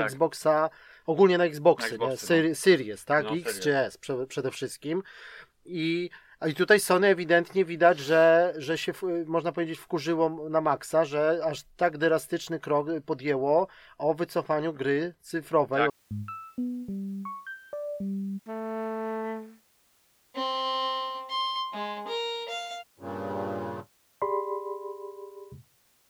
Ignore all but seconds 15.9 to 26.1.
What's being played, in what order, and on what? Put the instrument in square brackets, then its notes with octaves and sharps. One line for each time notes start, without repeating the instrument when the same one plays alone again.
[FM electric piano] G#2
E6
B3
G3
C#6
G6
D5
G3
[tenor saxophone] A3
[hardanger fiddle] C4
C6
G#3
A#4
F5
[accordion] G2 A#2 C#3
[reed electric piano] G4 G#4 D5 B5 C6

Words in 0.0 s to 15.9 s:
Tak. Xboxa, ogólnie na Xboxy, Na nie? Xboxy, Seri- Series, tak? No, X Series. czy S prze- przede wszystkim. I, a i tutaj Sony ewidentnie widać, że, że się, można powiedzieć, wkurzyło na maksa, że aż tak drastyczny krok podjęło o wycofaniu gry cyfrowej, Tak.